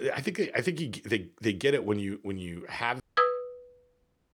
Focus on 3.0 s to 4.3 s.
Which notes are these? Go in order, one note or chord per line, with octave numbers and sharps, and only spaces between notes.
B4 D#6 E6 G#6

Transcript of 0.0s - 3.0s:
I think they, I think you, they they get it when you when you have